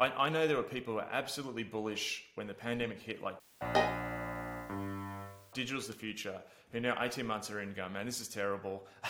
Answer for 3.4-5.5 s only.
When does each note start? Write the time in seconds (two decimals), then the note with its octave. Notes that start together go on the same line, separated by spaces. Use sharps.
3.61 A#1 D5 F#5
3.75 D#5 G#5
4.69 G2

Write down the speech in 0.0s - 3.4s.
I, I know there are people who are absolutely bullish when the pandemic hit, like